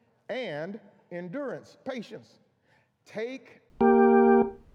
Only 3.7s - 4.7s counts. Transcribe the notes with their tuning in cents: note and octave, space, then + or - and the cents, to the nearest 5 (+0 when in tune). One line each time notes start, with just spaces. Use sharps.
A#3 +0 G4 +5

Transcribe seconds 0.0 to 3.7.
and endurance, patience. Take